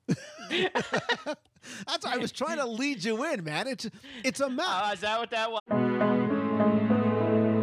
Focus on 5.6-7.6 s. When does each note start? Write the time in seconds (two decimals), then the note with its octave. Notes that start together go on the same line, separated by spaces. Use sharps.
5.71 B2 G#3 B3
6.01 G#3
6.30 A2 A3 C#4
6.60 G#3
6.90 B3
7.20 E4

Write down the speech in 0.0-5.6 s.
That's why I was trying to lead you in, man. It's it's a map. Oh, is that what that was?